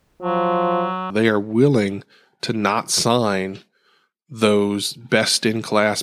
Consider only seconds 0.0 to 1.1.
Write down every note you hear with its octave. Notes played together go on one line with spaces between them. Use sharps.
F3 F#3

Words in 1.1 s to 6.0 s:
They are willing to not sign those best in class